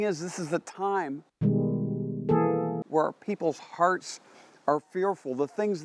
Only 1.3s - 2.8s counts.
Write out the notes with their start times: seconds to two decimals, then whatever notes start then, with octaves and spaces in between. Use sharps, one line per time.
1.41 B2 D#3 G3 G#3
2.29 E3 A#3 G#4 A4